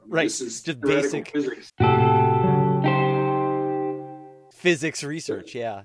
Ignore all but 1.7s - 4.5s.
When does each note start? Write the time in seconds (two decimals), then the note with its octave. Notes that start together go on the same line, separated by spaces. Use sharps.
1.80 A2 C3 A#3 F#4 G4 A4
2.43 C#3 F#3
2.84 D#4 G4 C5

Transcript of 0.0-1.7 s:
I mean, right. This is just basic physics.